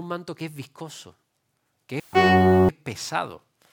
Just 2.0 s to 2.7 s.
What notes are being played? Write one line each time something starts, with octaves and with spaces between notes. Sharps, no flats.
F#2 F#4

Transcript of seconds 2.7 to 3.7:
es pesado,